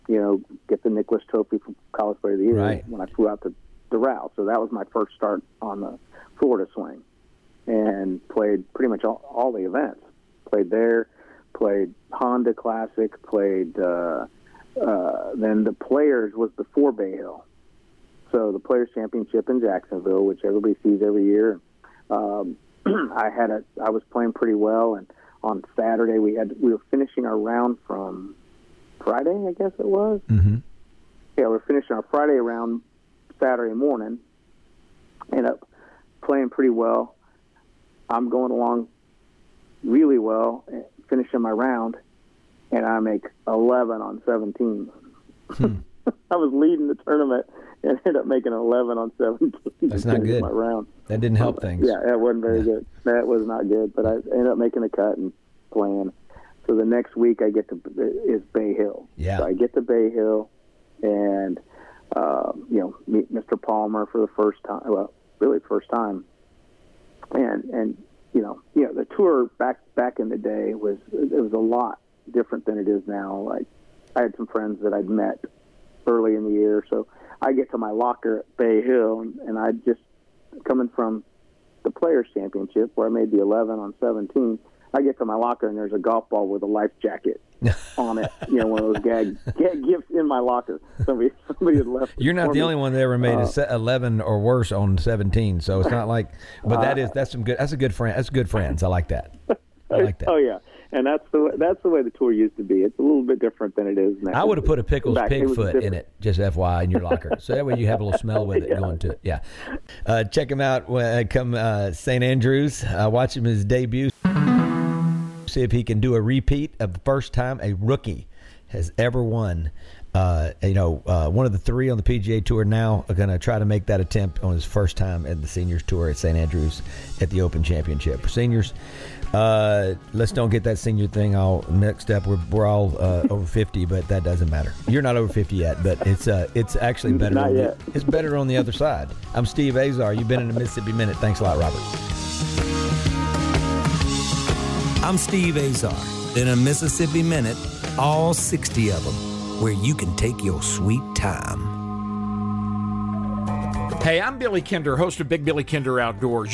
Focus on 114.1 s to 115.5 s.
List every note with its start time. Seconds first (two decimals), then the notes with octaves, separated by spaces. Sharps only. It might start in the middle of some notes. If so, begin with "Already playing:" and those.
114.25 F#3
114.36 D3
114.47 B3
114.58 E3